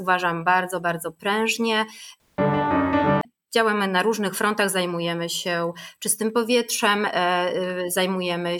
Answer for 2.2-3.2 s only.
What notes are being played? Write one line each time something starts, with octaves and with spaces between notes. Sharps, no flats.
D3 G3 D4
D4
F#2 D#4
D4
D3 G3